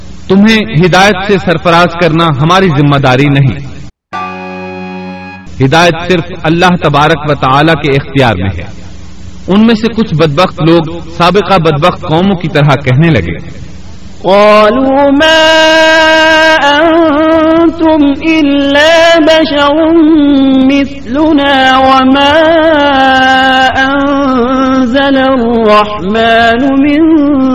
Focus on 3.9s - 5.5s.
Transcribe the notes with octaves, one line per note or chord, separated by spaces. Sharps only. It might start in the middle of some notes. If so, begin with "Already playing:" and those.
F#2 F#3 G4 F#5 G#5 A5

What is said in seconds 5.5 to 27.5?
ہدایت صرف اللہ تبارک و تعالی کے اختیار میں ہے۔ ان میں سے کچھ بدبخت لوگ سابقہ بدبخت قوموں کی طرح کہنے لگے۔ قالوا ما أنتم إلا بشر مثلنا وما أنزل الرحمن من